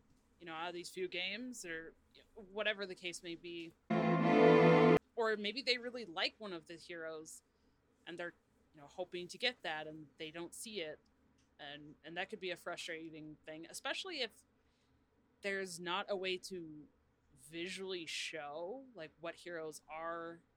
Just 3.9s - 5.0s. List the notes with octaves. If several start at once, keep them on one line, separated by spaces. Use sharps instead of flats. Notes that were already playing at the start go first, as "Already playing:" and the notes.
Already playing: E3 A3 C4 F4
E3 B3 D4 F4 A4